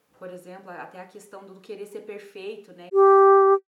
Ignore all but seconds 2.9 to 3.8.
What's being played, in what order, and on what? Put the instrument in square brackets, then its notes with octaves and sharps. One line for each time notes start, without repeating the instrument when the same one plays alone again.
[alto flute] G4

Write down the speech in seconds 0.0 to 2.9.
por exemplo, até a questão do querer ser perfeito, né?